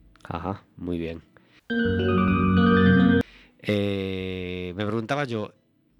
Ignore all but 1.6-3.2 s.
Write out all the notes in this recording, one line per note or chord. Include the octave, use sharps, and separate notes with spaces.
A#3 G6
F#6
F#2
F#3 F#6
D#6
F#2 D6
F#2 D#6
F#2
A#3 F#6
G6
F#2
A6
C3 G6
A#3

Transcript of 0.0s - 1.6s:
Ajá, moi ben.